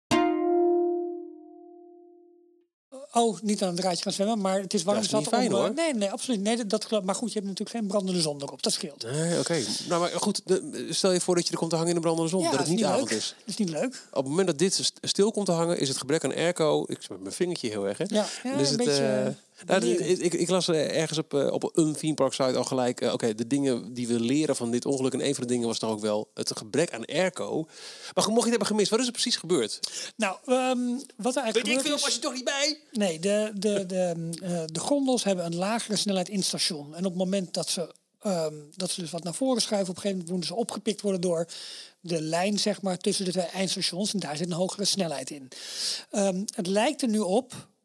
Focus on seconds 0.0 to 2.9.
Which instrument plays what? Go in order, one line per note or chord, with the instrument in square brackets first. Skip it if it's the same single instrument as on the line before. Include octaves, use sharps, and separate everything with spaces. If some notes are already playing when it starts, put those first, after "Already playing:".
[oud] D#4 F4